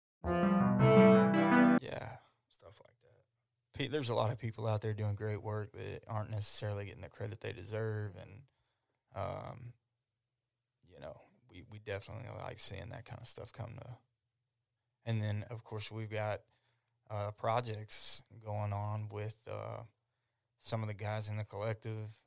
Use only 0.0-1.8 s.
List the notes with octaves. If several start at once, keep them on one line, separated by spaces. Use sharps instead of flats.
E2 F3
G3
B2
A2 C3 A3
G3
E3
G2 G3 E4
B3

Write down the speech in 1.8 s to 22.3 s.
Yeah, stuff like there's a lot of people out there doing great work that aren't necessarily getting the credit they deserve, and um, you know, we we definitely like seeing that kind of stuff come to. And then, of course, we've got uh, projects going on with uh, some of the guys in the collective,